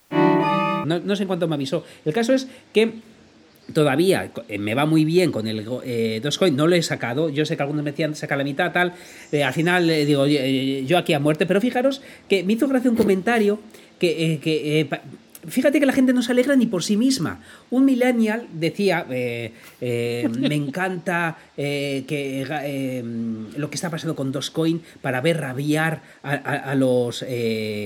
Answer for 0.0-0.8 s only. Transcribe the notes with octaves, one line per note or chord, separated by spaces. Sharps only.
D#3 F3 F#3 D4 E4 F#4
E3 G3 D5 A5 D#6